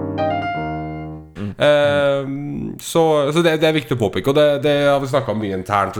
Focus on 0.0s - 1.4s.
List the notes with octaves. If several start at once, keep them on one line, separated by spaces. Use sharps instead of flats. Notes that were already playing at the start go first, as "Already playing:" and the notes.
Already playing: G2 D#3 A#3 C#4
D#5 G5
F5
F5
D#2 D#3 A#3